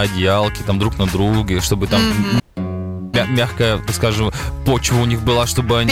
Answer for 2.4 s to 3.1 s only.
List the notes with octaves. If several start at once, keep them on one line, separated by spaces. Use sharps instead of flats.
F#2